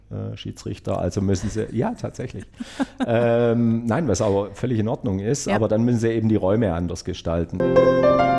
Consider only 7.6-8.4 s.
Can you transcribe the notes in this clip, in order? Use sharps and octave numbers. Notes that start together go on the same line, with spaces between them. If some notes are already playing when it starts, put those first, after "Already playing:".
Already playing: C3 F3 C4 C5
C5
D5
F5